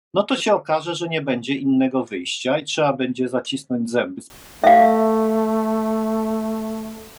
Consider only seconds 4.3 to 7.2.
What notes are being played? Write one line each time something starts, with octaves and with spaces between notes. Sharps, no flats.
A3 E5 F5